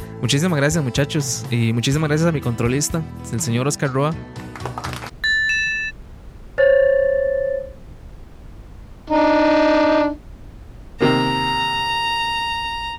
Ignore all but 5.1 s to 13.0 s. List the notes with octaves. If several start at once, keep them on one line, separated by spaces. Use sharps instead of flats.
A6
E7
C5 C#5 A6
D4 D#4
C3 D#3 A#3 A#5